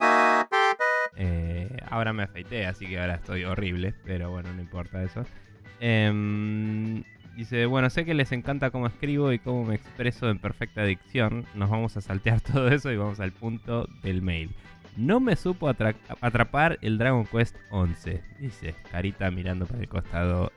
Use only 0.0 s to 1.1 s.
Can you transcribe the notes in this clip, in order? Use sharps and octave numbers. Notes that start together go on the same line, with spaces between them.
A#3 D#4 F#4 E5 G#5 D#6
G4 A4 G5 C6
B4 D#5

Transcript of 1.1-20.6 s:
Eh, ahora me afeité, así que ahora estoy horrible, pero bueno, no importa eso. Em, dice, bueno, sé que les encanta cómo escribo y cómo me expreso en perfecta dicción. Nos vamos a saltear todo eso y vamos al punto del mail. No me supo atra- atrapar el Dragon Quest 11, dice, carita mirando para el costado